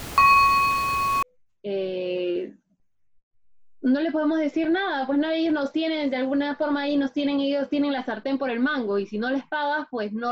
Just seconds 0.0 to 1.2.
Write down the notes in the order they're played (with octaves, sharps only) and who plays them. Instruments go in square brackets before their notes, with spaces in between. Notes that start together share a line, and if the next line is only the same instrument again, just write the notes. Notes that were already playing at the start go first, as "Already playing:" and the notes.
[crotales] C#6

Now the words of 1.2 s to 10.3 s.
eh, no le podemos decir nada, pues no, ellos nos tienen, de alguna forma ahí nos tienen, ellos tienen la sartén por el mango y si no les pagas, pues no